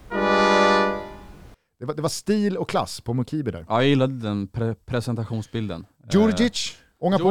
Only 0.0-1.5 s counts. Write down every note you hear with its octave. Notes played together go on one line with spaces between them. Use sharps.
G3 G#3 D4 F4 B4 D5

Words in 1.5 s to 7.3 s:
det, var, det var stil och klass på Mukibi där. Ja, jag gillade den pre presentationsbilden. Djurdjic, ånga eh, på.